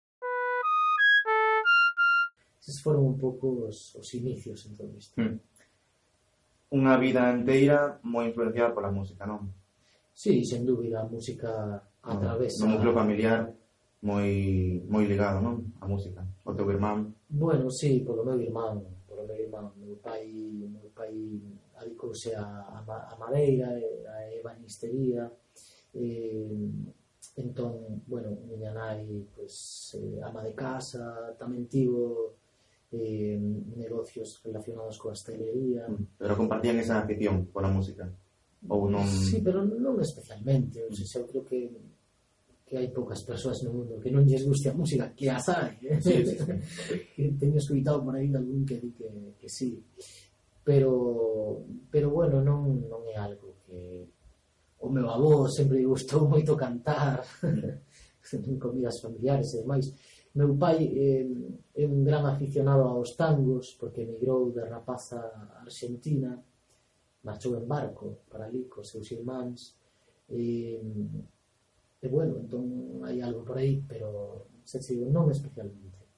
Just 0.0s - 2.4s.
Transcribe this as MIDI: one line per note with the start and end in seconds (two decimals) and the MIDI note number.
0.23 0.60 71
0.63 0.96 87
0.98 1.19 92
1.27 1.60 69
1.65 1.88 89
1.98 2.24 89